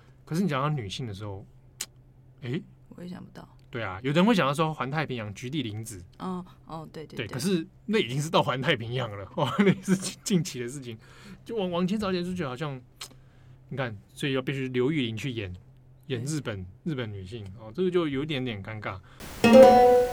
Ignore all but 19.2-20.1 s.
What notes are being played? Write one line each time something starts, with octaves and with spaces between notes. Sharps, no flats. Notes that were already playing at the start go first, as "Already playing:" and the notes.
A#3
C4
B3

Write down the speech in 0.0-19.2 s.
可是你讲到女性的时候，哎，我也想不到。对啊，有人会想到说环太平洋菊地凛子，哦哦，对对对，可是那已经是到环太平洋了， 哦，那是近期的事情，就往往前找点出去，好像。你看，所以要必须刘玉玲去演演日本日本女性哦，这个就有一点点尴尬。